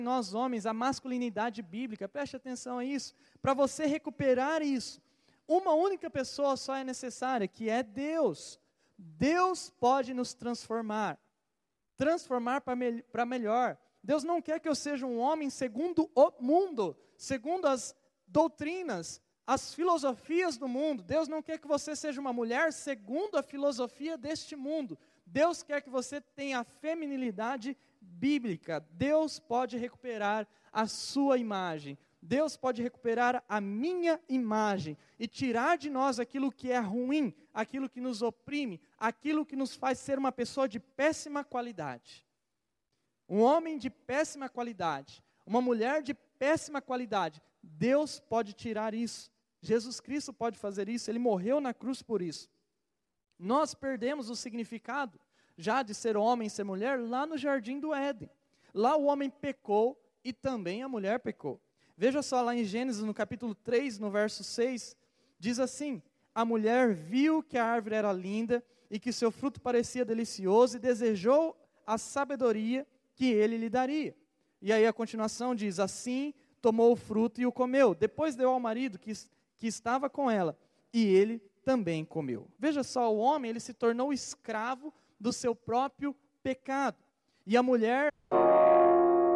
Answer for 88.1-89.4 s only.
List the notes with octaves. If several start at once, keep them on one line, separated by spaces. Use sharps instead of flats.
F#3 A#3 C#4 F4 D#5 F#5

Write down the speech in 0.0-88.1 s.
nós homens a masculinidade bíblica. Preste atenção a isso. Para você recuperar isso, uma única pessoa só é necessária, que é Deus. Deus pode nos transformar. Transformar para me melhor. Deus não quer que eu seja um homem segundo o mundo, segundo as doutrinas, as filosofias do mundo. Deus não quer que você seja uma mulher segundo a filosofia deste mundo. Deus quer que você tenha a feminilidade bíblica. Deus pode recuperar a sua imagem. Deus pode recuperar a minha imagem e tirar de nós aquilo que é ruim, aquilo que nos oprime, aquilo que nos faz ser uma pessoa de péssima qualidade. Um homem de péssima qualidade, uma mulher de péssima qualidade. Deus pode tirar isso. Jesus Cristo pode fazer isso, ele morreu na cruz por isso. Nós perdemos o significado já de ser homem e ser mulher lá no jardim do Éden. Lá o homem pecou e também a mulher pecou. Veja só lá em Gênesis, no capítulo 3, no verso 6, diz assim: A mulher viu que a árvore era linda e que seu fruto parecia delicioso e desejou a sabedoria que ele lhe daria. E aí a continuação diz: Assim tomou o fruto e o comeu. Depois deu ao marido que, que estava com ela, e ele também comeu. Veja só, o homem ele se tornou escravo do seu próprio pecado. E a mulher